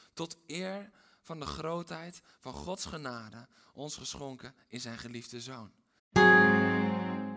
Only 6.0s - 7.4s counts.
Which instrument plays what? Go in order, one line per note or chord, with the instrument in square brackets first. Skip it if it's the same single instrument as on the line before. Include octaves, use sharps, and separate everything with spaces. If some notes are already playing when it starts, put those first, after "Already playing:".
[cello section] G#2 C4 [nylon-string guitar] F#3 [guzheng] G#4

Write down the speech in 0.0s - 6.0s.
Tot eer van de grootheid van Gods genade, ons geschonken in zijn geliefde Zoon.